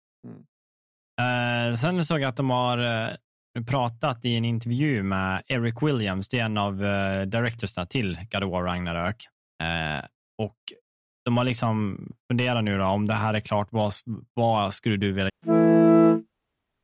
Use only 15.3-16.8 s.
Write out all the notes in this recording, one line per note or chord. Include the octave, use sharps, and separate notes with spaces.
E3 A3 E4